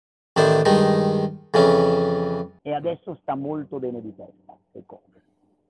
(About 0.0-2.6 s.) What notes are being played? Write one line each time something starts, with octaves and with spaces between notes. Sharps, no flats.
A1 D#3 D4 E4 C5
G2 D#3 G#3 D#4
F2 C#3 E3 C#4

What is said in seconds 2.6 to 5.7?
E adesso sta molto bene di testa, secondo me.